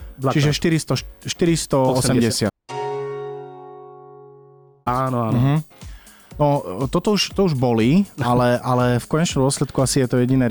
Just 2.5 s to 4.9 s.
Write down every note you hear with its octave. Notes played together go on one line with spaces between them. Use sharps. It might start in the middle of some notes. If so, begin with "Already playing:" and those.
C#3 F#4 A#5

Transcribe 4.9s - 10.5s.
Áno, áno. Uh-huh. No, toto už, to už bolí, ale, ale v konečnom dôsledku asi je to jediné